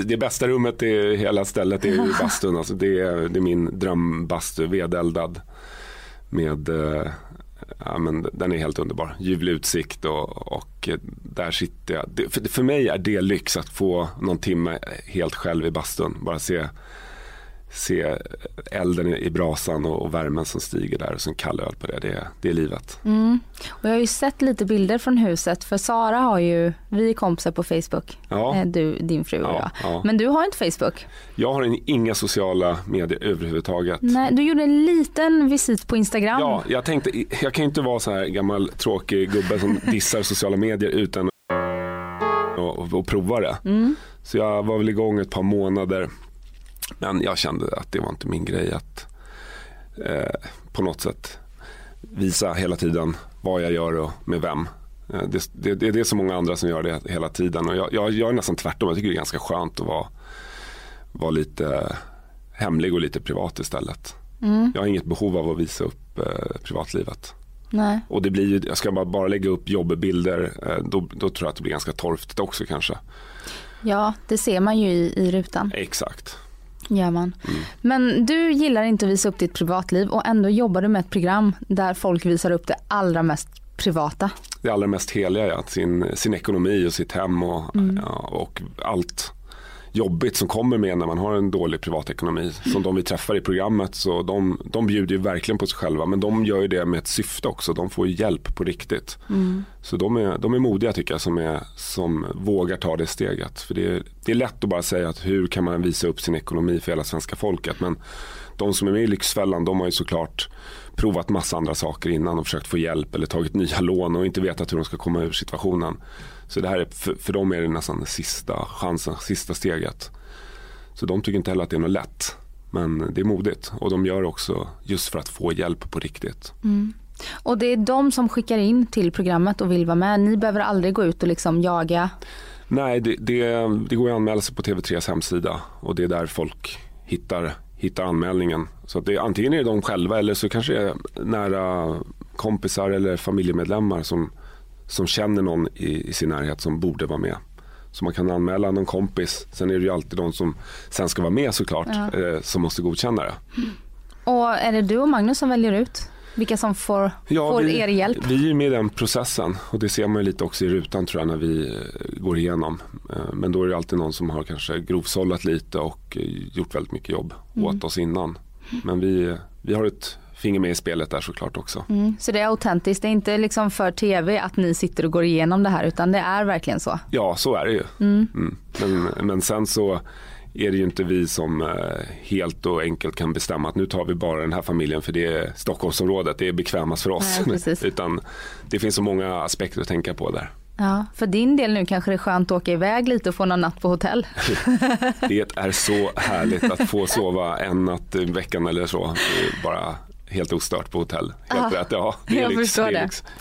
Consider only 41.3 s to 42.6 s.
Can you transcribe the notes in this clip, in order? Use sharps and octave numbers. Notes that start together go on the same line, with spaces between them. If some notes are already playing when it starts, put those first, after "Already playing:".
F2 C#5
A3 G#4